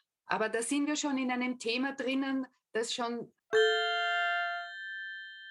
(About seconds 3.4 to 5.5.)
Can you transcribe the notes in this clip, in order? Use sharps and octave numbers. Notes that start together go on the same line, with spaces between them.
A4 F5 G6 A6 G7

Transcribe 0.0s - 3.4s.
Aber da sind wir schon in einem Thema drinnen, das schon.